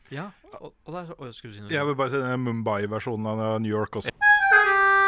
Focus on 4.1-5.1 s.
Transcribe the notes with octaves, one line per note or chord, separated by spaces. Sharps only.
G#5
G5
G#4
G4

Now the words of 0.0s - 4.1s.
Ja, og, og det er så Å, skulle du si noe? Jeg vil bare si den Mumbai-versjonen av New York også.